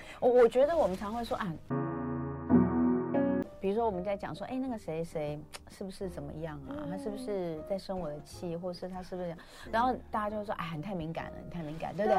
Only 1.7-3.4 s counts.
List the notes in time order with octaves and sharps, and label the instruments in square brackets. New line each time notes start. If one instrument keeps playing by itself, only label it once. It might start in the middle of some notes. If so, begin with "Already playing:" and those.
Already playing: [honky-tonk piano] E2 C#3
E2 B2 F#3
C#4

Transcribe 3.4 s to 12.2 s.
比如说我们在讲说，哎，那个谁谁是不是怎么样啊？嗯、他是不是在生我的气，或是他是不是然后大家就会说，哎，你太敏感了，你太敏感，对不对？